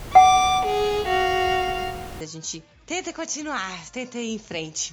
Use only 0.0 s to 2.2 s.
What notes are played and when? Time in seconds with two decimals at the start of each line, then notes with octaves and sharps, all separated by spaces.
0.15 F#5 D6
0.66 G#4
1.06 F#4 F5